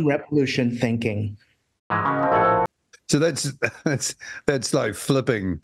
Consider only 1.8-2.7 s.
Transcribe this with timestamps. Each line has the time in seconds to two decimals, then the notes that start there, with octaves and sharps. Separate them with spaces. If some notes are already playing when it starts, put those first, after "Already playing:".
1.90 G#2 E3 G#3
2.05 C#3 F#4 A#4 D#5
2.19 F3 C4
2.32 A#1 A2 E4 A4 F#5